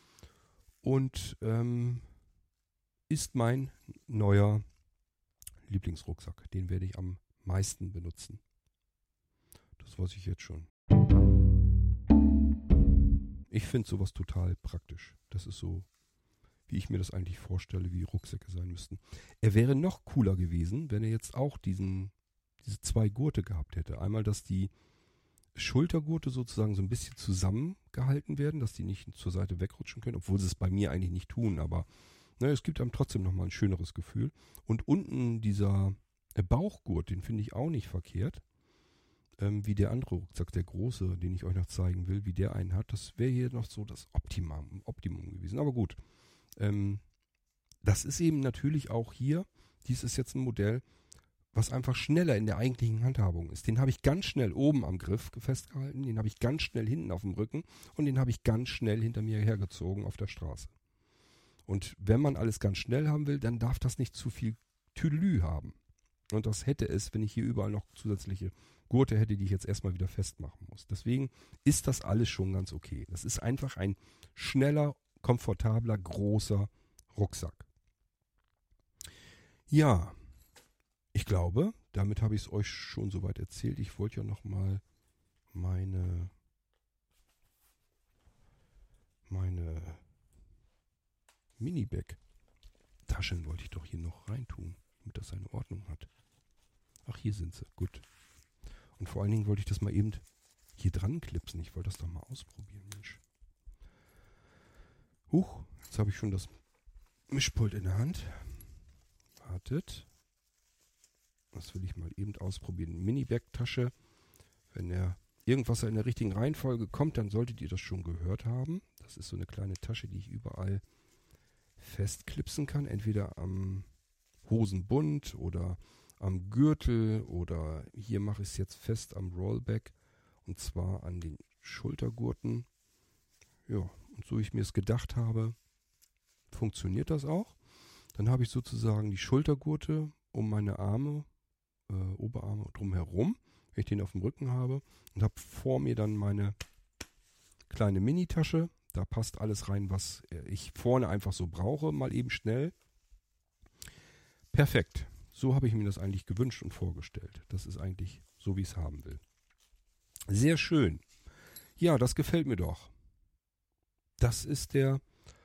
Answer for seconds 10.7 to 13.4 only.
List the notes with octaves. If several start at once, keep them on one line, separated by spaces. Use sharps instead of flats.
G2 A#2 D3 G3
B1 G2
C#2 A3 C4 D4
D1 G1 C#2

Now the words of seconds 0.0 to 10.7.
Und ähm, ist mein neuer Lieblingsrucksack. Den werde ich am meisten benutzen. Das weiß ich jetzt schon.